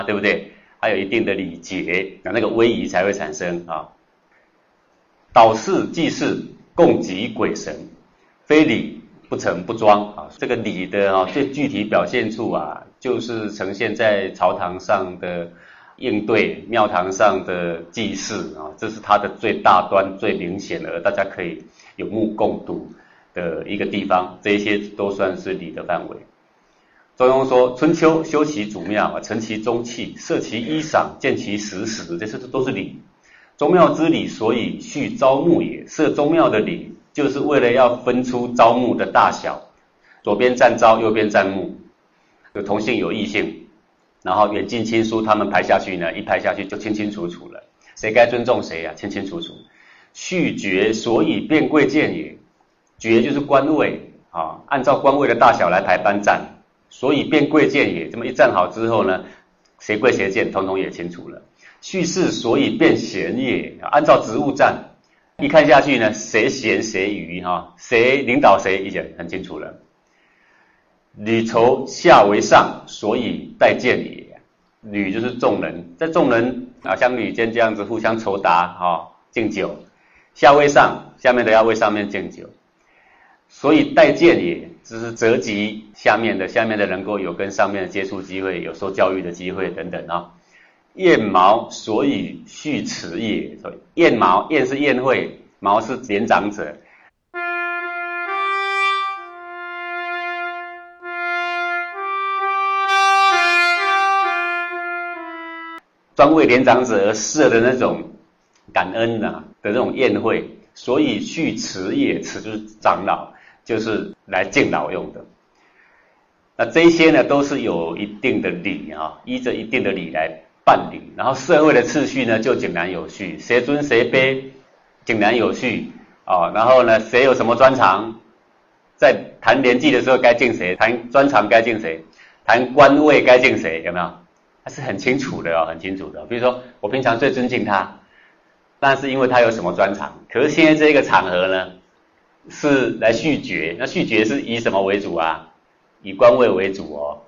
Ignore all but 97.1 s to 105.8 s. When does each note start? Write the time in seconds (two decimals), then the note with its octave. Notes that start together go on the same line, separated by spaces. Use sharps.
97.35 F4
97.81 F4
98.27 G4
99.19 F4
101.02 F4
101.95 G4
102.40 G4
102.86 G4
103.32 F4
103.78 G4
104.24 F4
104.70 F4
105.16 E4